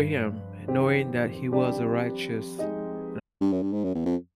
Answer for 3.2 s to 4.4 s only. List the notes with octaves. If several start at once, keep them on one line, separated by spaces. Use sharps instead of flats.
G2
F#2
G2
G#2
F#2
E2
F2